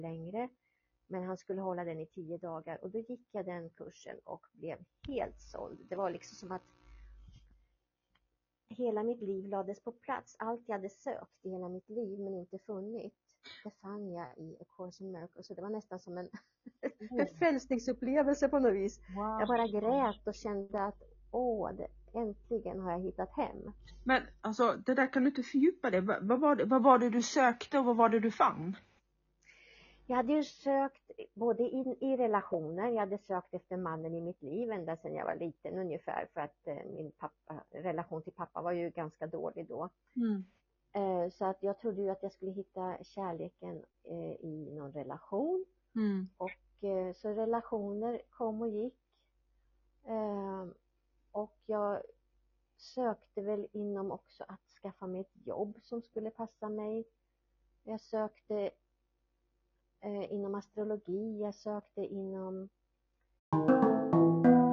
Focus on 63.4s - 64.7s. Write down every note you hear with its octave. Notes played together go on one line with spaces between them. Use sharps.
D#3
C4
A3
E3
B3